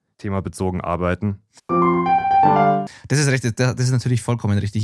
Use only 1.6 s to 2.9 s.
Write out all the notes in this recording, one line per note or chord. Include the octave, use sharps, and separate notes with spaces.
F3 C4 D6
C6
C6
G5
G5
G5
D3 G3 D4 A5
F5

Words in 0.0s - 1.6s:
themabezogen arbeiten.